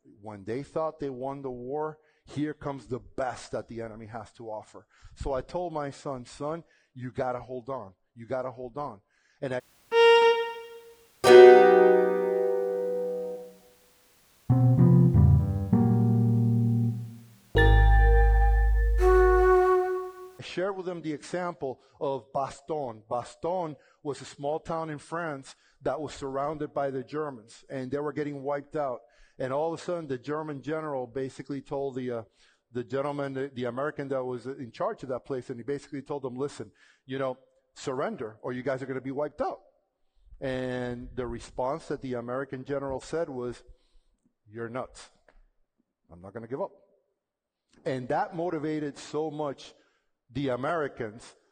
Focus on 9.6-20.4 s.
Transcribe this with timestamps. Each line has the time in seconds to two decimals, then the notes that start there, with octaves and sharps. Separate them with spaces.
9.93 A#4
11.24 F#3 B3 D#4 G4
14.50 B2 C4
14.77 C3 F3 A#3 B3
15.14 E2 G#2 C#3 G3
15.40 G2
15.72 A#2 F#3 G3 A#3
17.55 G#1 A#4 G5 A6
18.99 F#4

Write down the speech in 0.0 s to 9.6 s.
when they thought they won the war, here comes the best that the enemy has to offer. So I told my son, son, you gotta hold on. You gotta hold on. And I